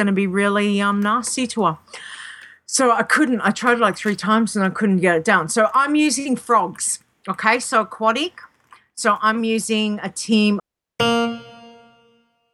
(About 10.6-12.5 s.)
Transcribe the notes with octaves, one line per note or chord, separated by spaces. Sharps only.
A#3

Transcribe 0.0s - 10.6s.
going to be really um, nasty to her. So I couldn't. I tried like three times and I couldn't get it down. So I'm using frogs. Okay, so aquatic. So I'm using a team